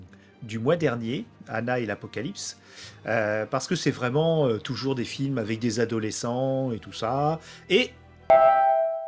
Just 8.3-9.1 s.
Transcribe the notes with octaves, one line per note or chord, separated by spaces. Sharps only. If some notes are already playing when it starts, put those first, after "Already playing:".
Already playing: E5 G5